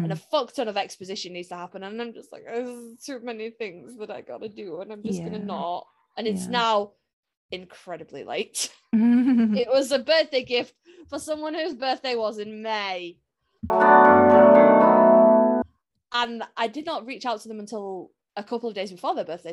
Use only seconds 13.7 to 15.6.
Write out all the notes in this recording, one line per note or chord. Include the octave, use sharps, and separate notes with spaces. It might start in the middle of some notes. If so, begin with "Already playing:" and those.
Already playing: F#3 A3
B3 D4 F#4
G2
D3 F#3 A3
D#3
F#3 B3 E4